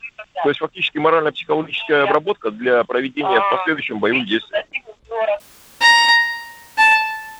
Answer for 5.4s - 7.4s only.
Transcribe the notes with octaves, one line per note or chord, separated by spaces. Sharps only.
A#5
A5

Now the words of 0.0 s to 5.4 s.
То есть фактически морально-психологическая обработка для проведения в последующем боевых действий.